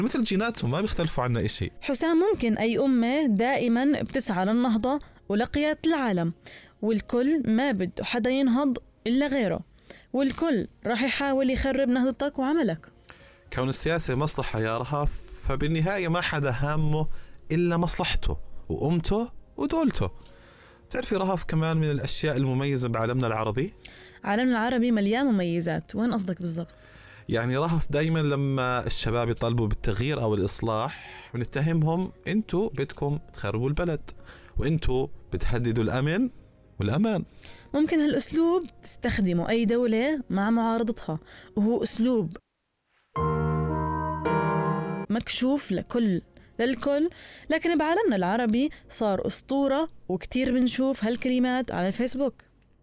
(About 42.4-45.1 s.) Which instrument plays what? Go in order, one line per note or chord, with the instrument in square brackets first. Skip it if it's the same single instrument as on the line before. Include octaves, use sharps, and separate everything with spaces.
[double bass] D#2 [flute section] A#4 [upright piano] C6
[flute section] D#4 B5
[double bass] D#3 G3 [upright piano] E3 A#4 [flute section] C6